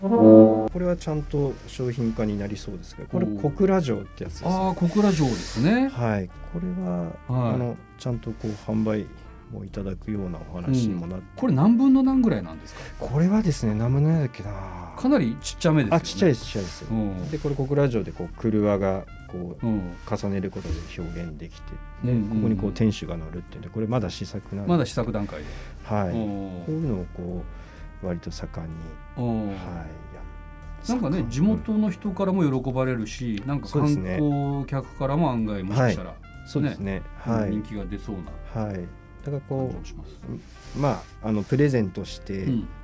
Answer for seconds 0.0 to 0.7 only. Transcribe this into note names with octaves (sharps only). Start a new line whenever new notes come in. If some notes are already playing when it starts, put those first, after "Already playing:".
G3
A#3
A2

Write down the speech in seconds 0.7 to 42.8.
これはちゃんと商品化になりそうですがこれ小倉城ってやつですああ小倉城ですね。はい。これは、はい。あのちゃんとこう販売もいただくようなお話にもなって、これ何分の何ぐらいなんですか？これはですね何分の何だっけな。かなりちっちゃめですよね。あちっちゃいちっちゃいですよ、うん。でこれ小倉城でこう車がこううん、重ねることで表現できて、うんうんうん。ここにこう天守が乗るっていうんでこれまだ試作なんで。まだ試作段階で、はい、こおういうのをこう割と盛んに、おはいやなんかね地元の人からも喜ばれるし、なんか観光客からも案外もしかしたら、そうですね。はい。人気が出そうなはい。だからこ。うまああのプレゼントして、うん。